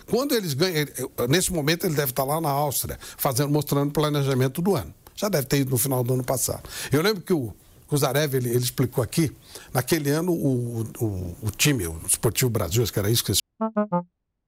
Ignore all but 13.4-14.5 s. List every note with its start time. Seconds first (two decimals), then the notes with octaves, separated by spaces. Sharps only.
13.61 A3
13.76 G#3
13.92 F3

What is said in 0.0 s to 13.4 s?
Quando eles ganham, nesse momento ele deve estar lá na Áustria, fazendo, mostrando o planejamento do ano. Já deve ter ido no final do ano passado. Eu lembro que o Kuzarev, ele, ele explicou aqui, naquele ano o, o, o time, o Esportivo Brasil, acho que era isso que eles